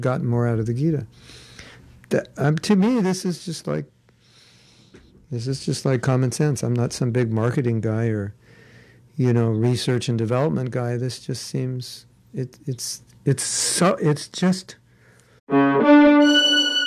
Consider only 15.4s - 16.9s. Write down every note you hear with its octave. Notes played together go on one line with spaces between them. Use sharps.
C#3
D4
F#6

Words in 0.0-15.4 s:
gotten more out of the Gita. That, um, to me, this is just like, this is just like common sense. I'm not some big marketing guy or, you know, research and development guy. This just seems, it, it's, it's so, it's just,